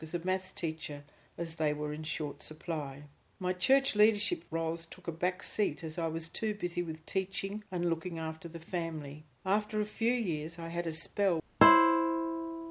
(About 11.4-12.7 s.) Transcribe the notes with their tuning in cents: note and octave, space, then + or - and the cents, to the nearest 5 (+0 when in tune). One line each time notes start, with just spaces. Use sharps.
E4 +0 C5 +0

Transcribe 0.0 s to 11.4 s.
as a maths teacher as they were in short supply. My church leadership roles took a back seat as I was too busy with teaching and looking after the family. After a few years, I had a spell